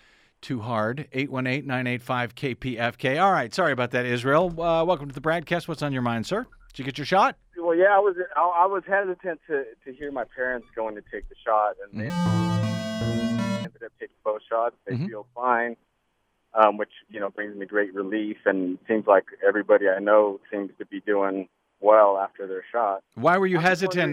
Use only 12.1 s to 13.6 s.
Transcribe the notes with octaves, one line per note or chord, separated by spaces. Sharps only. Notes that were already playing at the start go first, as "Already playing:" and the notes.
Already playing: F3
A2
A3
A#2
G3